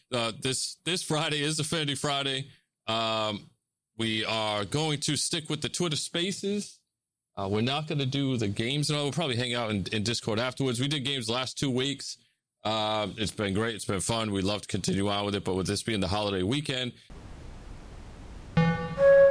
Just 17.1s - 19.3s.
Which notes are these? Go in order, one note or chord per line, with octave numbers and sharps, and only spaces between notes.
E3
C#5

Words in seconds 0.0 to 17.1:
Uh, this this Friday is Affinity Friday. Um, we are going to stick with the Twitter Spaces. Uh, we're not going to do the games and all. We'll probably hang out in, in Discord afterwards. We did games last two weeks. Uh, it's been great. It's been fun. We'd love to continue on with it, but with this being the holiday weekend